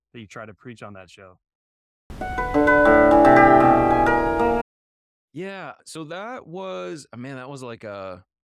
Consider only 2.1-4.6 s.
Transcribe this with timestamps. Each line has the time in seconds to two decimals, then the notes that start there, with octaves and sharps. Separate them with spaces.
2.21 F#5
2.38 B4
2.54 D3
2.67 B4
2.85 A2
3.11 E3
3.25 C3
3.36 G4
3.60 B2
3.90 G#5
4.06 A#4
4.39 A#3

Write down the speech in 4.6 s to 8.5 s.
Yeah. So that was uh, man, that was like a